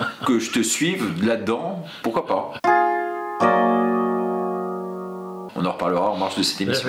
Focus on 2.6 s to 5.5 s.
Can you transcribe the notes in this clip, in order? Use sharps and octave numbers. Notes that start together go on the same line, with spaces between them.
F4 G#4
F#3 A#3 D5 D#5